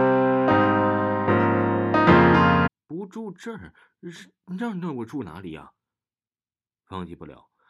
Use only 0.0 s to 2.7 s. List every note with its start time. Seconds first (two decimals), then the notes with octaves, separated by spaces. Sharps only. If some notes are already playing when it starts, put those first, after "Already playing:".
Already playing: C3 G3 C4
0.48 G#2 G3 C4 D#4
1.28 G#2 F3 A#3 C#4
1.94 D#4
2.07 F2 C#3 F3 A#3 F4
2.34 F4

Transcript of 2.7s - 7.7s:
不住这儿，是那那我住哪里呀？忘记不了，